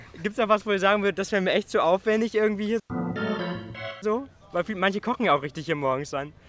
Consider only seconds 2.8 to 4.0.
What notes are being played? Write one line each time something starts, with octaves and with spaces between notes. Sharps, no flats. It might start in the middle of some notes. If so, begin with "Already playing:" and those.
A2 D3 F3 B3
F#3 G#3 A3 A4 D#5 F6
F3 F4 C#5 B5 G6
A2
C#5 E5 F#5 C6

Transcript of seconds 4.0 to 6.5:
so? Weil viel, manche kochen ja auch richtig hier morgens dann.